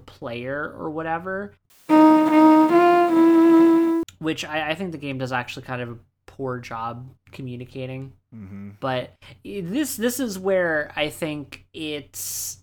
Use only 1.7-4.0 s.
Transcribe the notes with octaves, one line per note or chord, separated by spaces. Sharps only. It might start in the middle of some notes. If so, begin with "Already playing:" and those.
D#4
D#4
F4
E4